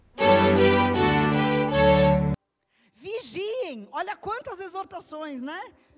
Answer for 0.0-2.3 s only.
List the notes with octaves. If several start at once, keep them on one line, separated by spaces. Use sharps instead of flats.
F#2 E3 G3 B3 D4 A4 C#5
G4 B4
D2 D3 A3 D4 F#4 A4
G4 B4
D2 D3 F#3 A4 C#5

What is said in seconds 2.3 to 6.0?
Vigiem, olha quantas exortações, né?